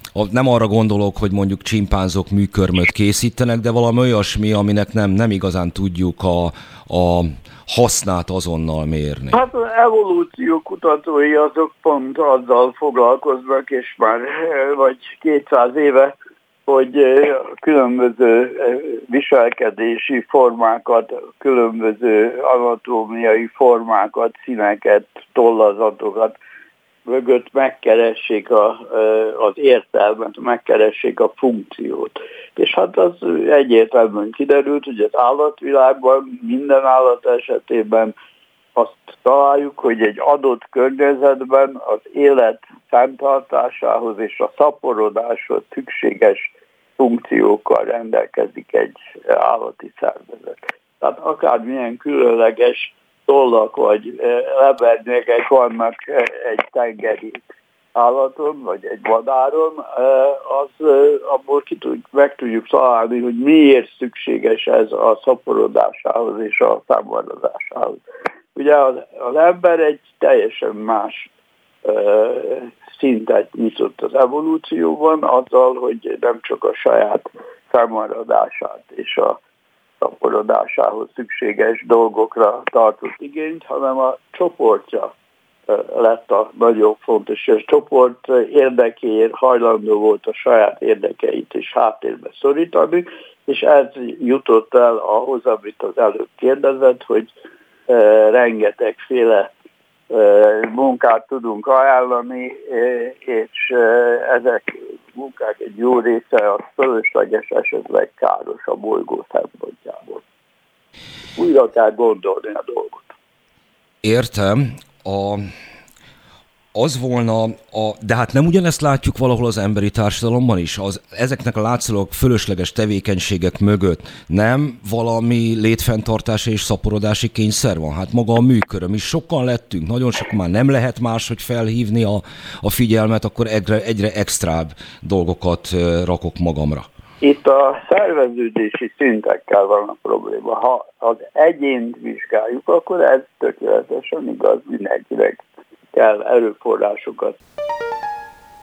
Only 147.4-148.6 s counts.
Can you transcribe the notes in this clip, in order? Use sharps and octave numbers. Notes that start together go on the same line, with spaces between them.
D5
A#5
A#4
A5
G#5